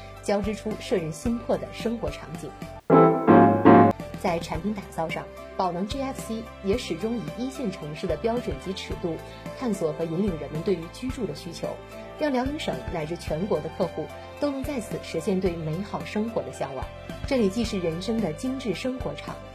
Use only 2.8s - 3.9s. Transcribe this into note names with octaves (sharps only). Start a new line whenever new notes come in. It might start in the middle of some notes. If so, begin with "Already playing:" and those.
E3 G3 C4 E4 A4
G#2 F3 A#3 C#4 F#4
G#2 F3 A#3 C#4 F#4